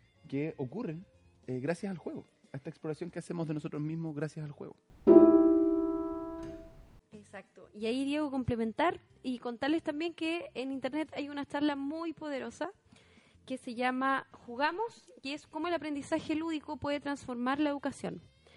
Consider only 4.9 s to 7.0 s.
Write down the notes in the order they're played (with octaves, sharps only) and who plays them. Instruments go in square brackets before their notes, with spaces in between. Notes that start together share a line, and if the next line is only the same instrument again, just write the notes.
[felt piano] D#4 E4 G4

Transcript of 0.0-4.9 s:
que ocurren eh, gracias al juego, a esta exploración que hacemos de nosotros mismos gracias al juego.